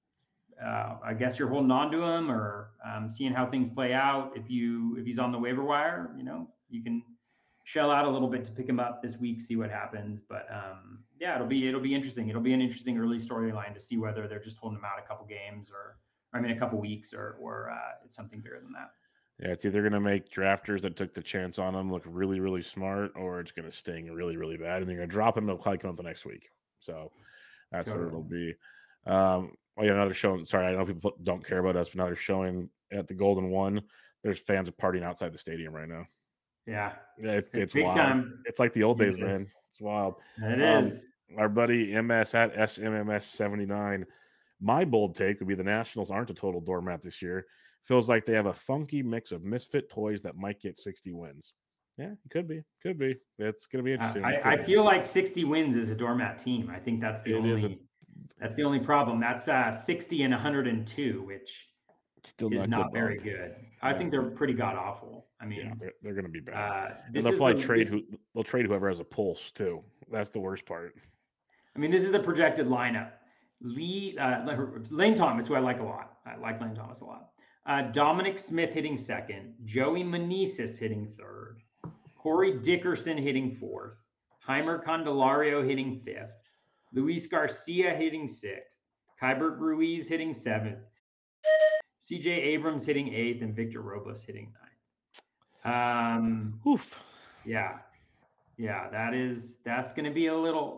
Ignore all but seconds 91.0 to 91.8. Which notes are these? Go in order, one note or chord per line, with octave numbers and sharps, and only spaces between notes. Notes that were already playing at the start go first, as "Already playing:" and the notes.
D#5
D#5